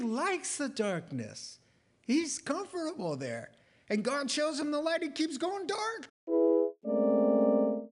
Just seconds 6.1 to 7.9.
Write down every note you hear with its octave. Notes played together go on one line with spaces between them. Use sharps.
E4 G#4 B4
G#3 A3 C4 C#4 A#4 D5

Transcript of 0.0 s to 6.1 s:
likes the darkness. He's comfortable there. And God shows him the light. He keeps going dark,